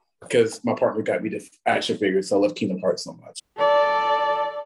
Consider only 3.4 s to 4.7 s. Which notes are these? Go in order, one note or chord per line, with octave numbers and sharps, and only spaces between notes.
A4 D5